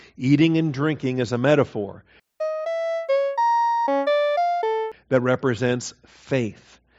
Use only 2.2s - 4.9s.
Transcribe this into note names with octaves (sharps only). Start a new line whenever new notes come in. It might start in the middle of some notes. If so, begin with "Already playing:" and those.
D#5
E5
C#5
A#5
C#4
D5
F5
A4